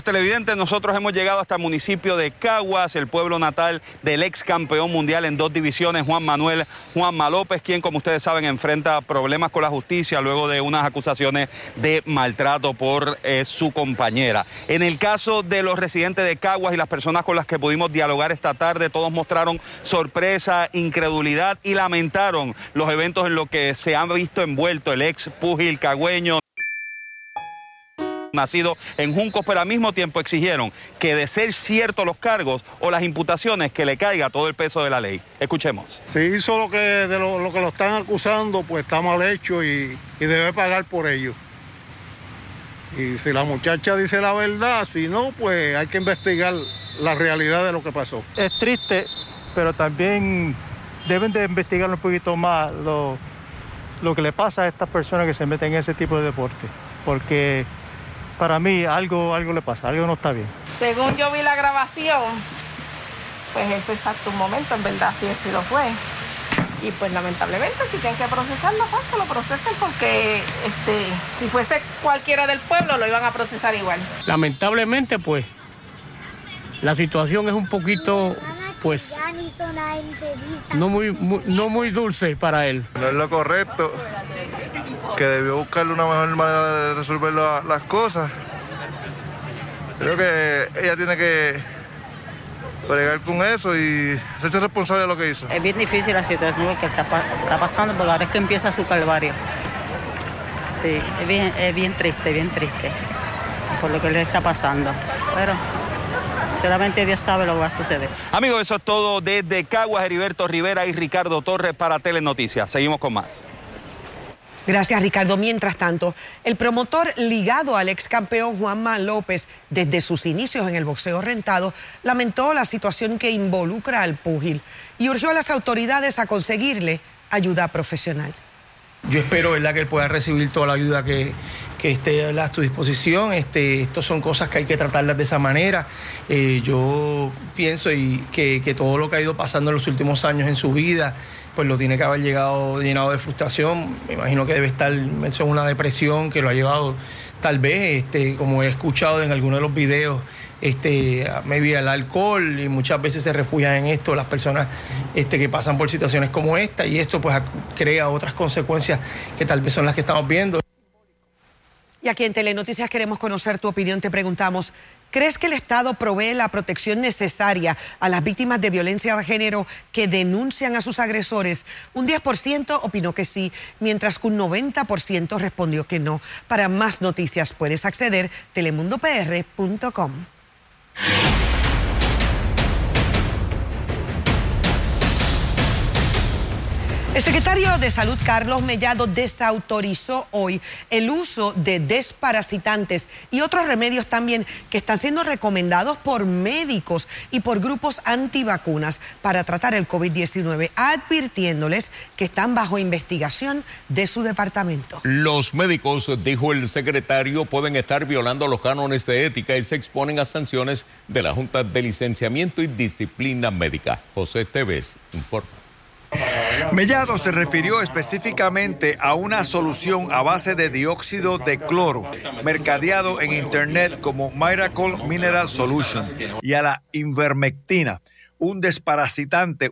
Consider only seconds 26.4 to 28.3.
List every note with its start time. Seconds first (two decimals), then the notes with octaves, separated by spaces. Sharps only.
26.57 A6 D7
27.36 G#5
27.98 D#4 F#4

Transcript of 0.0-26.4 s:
televidentes, nosotros hemos llegado hasta el municipio de Caguas, el pueblo natal del ex campeón mundial en dos divisiones, Juan Manuel Juanma López, quien como ustedes saben enfrenta problemas con la justicia luego de unas acusaciones de maltrato por eh, su compañera. En el caso de los residentes de Caguas y las personas con las que pudimos dialogar esta tarde, todos mostraron sorpresa, incredulidad y lamentaron los eventos en los que se han visto envuelto el ex púgil cagüeño